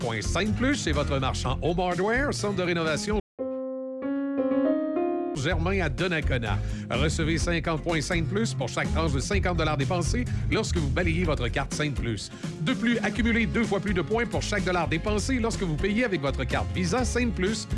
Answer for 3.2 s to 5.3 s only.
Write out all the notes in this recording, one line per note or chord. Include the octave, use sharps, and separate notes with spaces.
C4
C#4
C4
C#4
D#4
F4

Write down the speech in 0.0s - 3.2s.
points 5 plus chez votre marchand Home Hardware, centre de rénovation